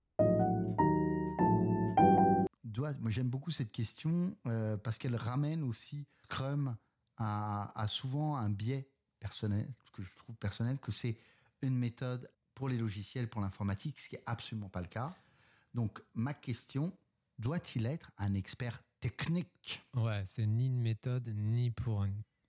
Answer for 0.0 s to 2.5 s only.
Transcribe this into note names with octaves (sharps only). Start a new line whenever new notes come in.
A#1 A2 F#3 D#5
F#5
D#2 D#3 F#3 A#5
A#1 A2 F#3 A5
A1 G2 F#3 G5
G5